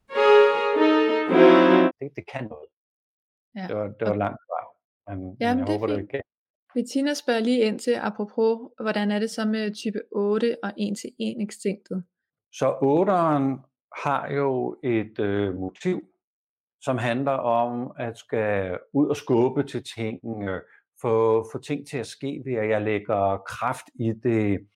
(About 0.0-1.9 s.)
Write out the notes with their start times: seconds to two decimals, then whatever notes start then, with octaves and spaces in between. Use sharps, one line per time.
0.11 G#4 A#4 C#5
0.74 D#4 A4
1.29 F3 F#3 C4 D#4 E4